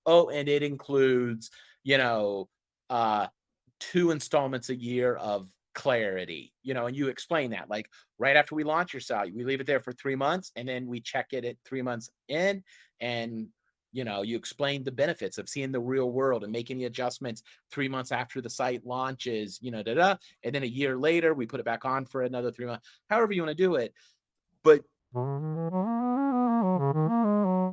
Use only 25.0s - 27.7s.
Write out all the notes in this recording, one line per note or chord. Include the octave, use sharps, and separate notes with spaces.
B2
C#3
D#3
E3
F#3
A#3
B3
C#4
B3
A#3
F#3
C#3
D#3
A#3
G#3
F#3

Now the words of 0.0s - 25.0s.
Oh, and it includes, you know, uh two installments a year of clarity, you know, and you explain that like right after we launch your site, we leave it there for three months and then we check it at three months in and you know you explain the benefits of seeing the real world and making the adjustments three months after the site launches you know da da and then a year later we put it back on for another three months however you want to do it. But